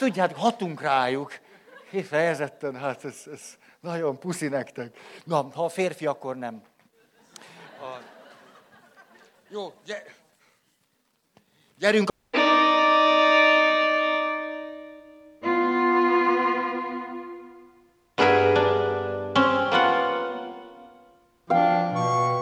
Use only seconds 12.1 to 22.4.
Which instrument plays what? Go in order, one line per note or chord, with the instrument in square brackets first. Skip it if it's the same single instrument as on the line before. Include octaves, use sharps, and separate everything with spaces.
[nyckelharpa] D#4 D5
[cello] B3 F4
[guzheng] G2 B3 G#4 A#4 E5 G#5
D4
C4 C#4
A#3 B3 F4 F#5
[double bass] F3 [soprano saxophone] D4 [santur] F5 G5
[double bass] B2 [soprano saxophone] C#6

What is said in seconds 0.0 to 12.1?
tudjátok, hatunk rájuk. Kifejezetten, hát ez, ez nagyon puszi nektek. Na, ha a férfi, akkor nem. A... Jó, gyerünk,